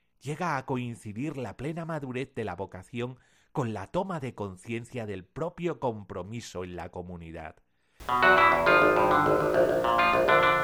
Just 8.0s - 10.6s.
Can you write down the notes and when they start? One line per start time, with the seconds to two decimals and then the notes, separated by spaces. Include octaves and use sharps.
8.09 B2
8.23 E2 F#3 F#4
8.37 B2 E3 E4
8.52 E2
8.66 G#1 F3 F4
8.82 G#1
8.96 G2
9.11 D3
9.26 G#1
9.40 G#1
9.54 A#1
9.69 A#1
9.84 A#2
9.98 F3 F4
10.14 A#1
10.28 A#1 D3 D4
10.43 D3 D4